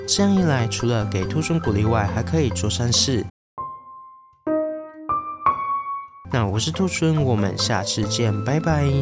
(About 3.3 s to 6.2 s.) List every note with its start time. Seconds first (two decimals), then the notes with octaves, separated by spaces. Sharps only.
3.58 C6
4.47 D#4
5.09 D6
5.46 C#6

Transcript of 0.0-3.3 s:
这样一来，除了给兔孙鼓励外，还可以做善事。